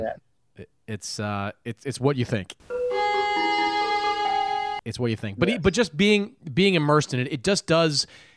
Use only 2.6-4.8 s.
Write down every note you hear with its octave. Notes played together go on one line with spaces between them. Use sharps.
B4
G4 G#4
G4
E4
E4
A4
A4
G5
G5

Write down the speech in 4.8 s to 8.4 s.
It's what you think. But but just being being immersed in it, it just does.